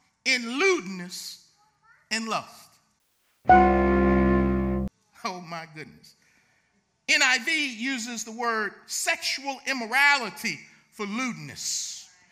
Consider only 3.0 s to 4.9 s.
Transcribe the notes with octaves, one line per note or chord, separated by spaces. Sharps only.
C2 F4 F#5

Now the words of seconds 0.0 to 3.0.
in lewdness and lust.